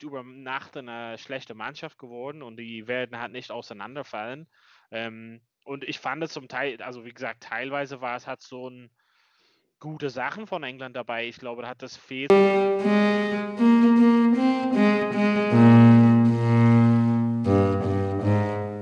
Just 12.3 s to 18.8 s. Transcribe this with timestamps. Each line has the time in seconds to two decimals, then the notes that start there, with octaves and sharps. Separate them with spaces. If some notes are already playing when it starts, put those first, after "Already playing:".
Already playing: G3
12.82 G#3
13.59 A#3
13.98 A#3
14.37 C4
14.75 G#3
15.14 G#3
15.53 A#2
16.30 A#2
17.46 G2
17.85 G2
18.23 G#2